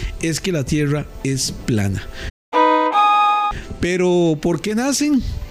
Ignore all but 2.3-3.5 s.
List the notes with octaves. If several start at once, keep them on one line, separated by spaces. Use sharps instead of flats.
D#4 B4
G#5 D#6